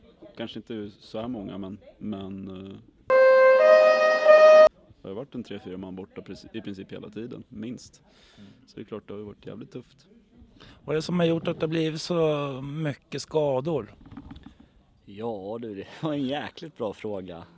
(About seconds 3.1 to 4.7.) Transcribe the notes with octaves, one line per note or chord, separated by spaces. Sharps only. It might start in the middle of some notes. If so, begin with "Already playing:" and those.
Already playing: C5
D#5
D#5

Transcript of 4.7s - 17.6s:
det har varit en tre, fyra man borta i princip hela tiden, minst. Så det är klart, det har varit jävligt tufft. Vad är det som har gjort att det blivit så mycket skador? Ja du, det var en jäkligt bra fråga.